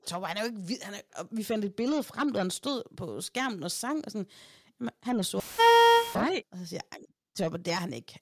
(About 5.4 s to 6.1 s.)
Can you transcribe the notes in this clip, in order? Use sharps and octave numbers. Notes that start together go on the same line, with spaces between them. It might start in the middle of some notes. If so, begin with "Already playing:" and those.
A#4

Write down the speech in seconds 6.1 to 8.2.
Nej. Og så siger jeg, Topper, det er han ikke.